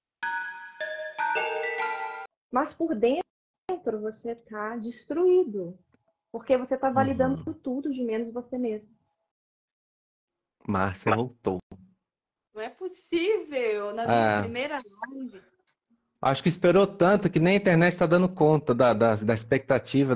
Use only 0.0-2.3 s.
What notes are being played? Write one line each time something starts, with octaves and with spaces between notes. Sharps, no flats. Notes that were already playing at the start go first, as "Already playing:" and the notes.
A#5 F#6 G#6
D#5 G#6 A6
A5 A#5 F#6 G6
A4 A#4 D#5 G5 G#5
B6
G5 A5 B5 F6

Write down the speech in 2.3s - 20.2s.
mas por dentro você está destruído. Porque você está validando tudo de menos você mesmo. Márcia voltou. Não é possível, na minha Ah. primeira live. Acho que esperou tanto que nem a internet está dando conta da, da, da expectativa,